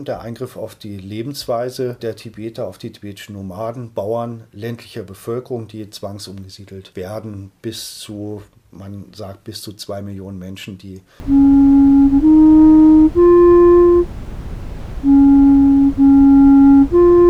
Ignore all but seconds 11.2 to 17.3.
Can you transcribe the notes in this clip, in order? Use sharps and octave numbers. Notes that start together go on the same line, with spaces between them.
C#4
C#4
D#4
F4
C#4
C#4
F4